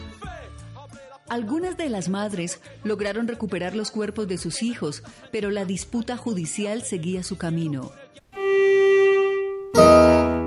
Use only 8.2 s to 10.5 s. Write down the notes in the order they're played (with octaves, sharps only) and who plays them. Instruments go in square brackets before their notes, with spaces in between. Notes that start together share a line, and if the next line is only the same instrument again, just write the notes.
[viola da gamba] G4
[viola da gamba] E2 [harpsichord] D#4 A#4